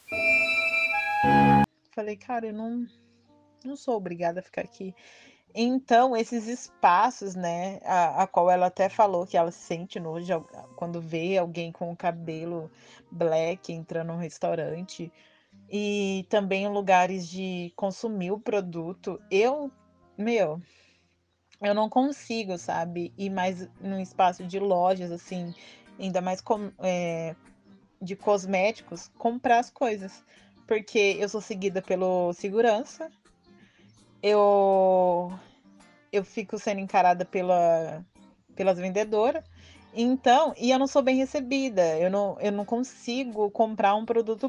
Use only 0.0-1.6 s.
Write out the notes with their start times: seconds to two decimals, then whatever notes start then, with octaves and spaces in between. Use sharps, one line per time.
0.12 E5 E6 D7
0.94 G#5
1.23 C#2 B4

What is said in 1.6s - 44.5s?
Falei, cara, eu não, não sou obrigada a ficar aqui. Então, esses espaços, né, a, a qual ela até falou que ela sente nojo quando vê alguém com o cabelo black entrando num restaurante, e também lugares de consumir o produto, eu, meu, eu não consigo, sabe, ir mais num espaço de lojas, assim, ainda mais com, é, de cosméticos, comprar as coisas. Porque eu sou seguida pelo segurança, eu eu fico sendo encarada pela, pelas vendedoras. Então, e eu não sou bem recebida, eu não, eu não consigo comprar um produto